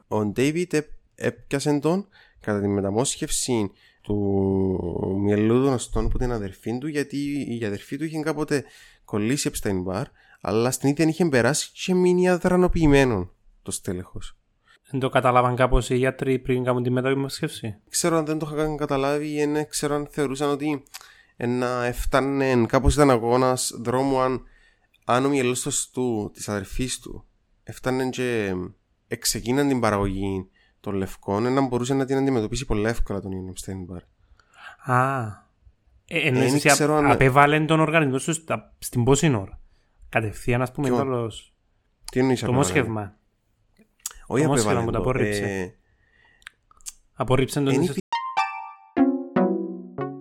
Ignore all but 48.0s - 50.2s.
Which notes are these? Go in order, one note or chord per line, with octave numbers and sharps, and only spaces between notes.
A#5 C6
G5 A5 A#5 D6 D7 E7
C4 C#4 F4
F#3 G3 B3 E4 F4
C#3 F#4